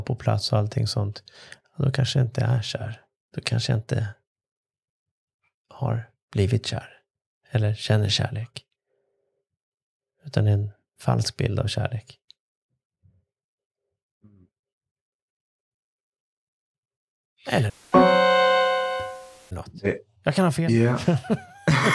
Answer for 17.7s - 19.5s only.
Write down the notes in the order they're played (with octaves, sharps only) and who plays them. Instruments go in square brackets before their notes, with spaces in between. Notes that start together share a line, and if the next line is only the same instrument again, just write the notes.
[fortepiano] F#3 C#6 [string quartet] C5 F#5